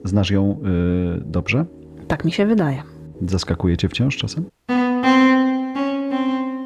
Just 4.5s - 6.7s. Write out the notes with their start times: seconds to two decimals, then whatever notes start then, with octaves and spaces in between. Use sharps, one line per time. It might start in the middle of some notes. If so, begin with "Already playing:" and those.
4.69 B3
5.03 C4
5.75 C#4
6.11 C4